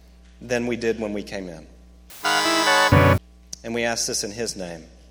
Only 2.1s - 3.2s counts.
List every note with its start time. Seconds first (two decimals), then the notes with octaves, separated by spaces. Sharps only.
2.25 D#3 G#3 F5 F#5 B5
2.45 E4
2.67 C#5 F#5 A5
2.92 F#2 B2 D3 B3 C#4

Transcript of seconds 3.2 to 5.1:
And we ask this in His name.